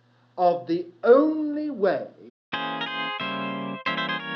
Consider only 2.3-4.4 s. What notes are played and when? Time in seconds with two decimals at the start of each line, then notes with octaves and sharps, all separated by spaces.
2.53 E3 A#3 C#4 G#4 C5
2.81 A#4
2.86 G#4 C5
3.20 C#3 G3 A#3 C#4 C5 E5
3.86 E3 G3 A#3 C#4 C5 E5
3.97 C5 E5
4.09 G#4 C5
4.19 A#4 C#5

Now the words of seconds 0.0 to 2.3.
of the only way